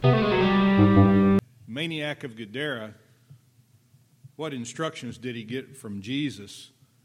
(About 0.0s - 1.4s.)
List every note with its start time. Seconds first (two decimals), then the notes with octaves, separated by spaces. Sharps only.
0.04 C3 B3
0.13 A3
0.22 G#3
0.32 F#3
0.41 G3
0.78 G#2
0.96 G2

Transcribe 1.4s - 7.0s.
maniac of Gadara, what instructions did he get from Jesus